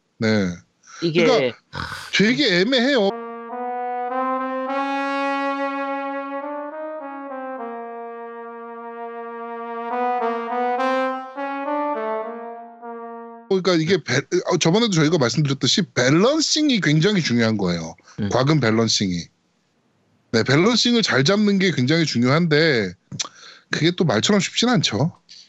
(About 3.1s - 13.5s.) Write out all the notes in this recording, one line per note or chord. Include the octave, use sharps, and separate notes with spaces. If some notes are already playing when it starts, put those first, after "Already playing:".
Already playing: A#3
B3
C4
C4
C#4
D4
D#4
C#4
C4
A#3
B3
A#3
B3
C4
C#4
D4
A3
A#3
A#3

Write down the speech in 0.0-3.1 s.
네. 이게 그러니까 되게 애매해요.